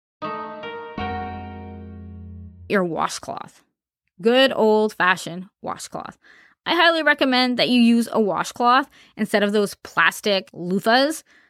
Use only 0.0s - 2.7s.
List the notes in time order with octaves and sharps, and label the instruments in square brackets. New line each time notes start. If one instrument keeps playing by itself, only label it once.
[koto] A3 D#4
A#4
[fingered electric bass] F2 G#3 [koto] F#4 A#4 G5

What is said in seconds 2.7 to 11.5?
your washcloth. Good old fashioned washcloth. I highly recommend that you use a washcloth instead of those plastic loofahs.